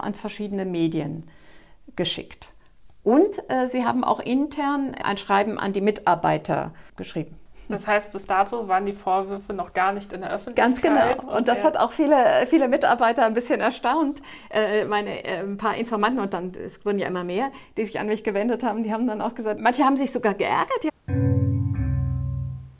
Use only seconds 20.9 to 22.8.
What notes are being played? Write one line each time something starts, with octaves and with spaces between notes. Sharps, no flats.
F#2 A2 C3 C#4 B4
C#2 F#2 C3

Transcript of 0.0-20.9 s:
an verschiedene Medien geschickt. Und äh, sie haben auch intern ein Schreiben an die Mitarbeiter geschrieben. Das heißt, bis dato waren die Vorwürfe noch gar nicht in der Öffentlichkeit. Ganz genau. Und, das hat auch viele, viele Mitarbeiter ein bisschen erstaunt. Äh, meine, äh, ein paar Informanten und dann, es wurden ja immer mehr, die sich an mich gewendet haben, die haben dann auch gesagt, manche haben sich sogar geärgert, die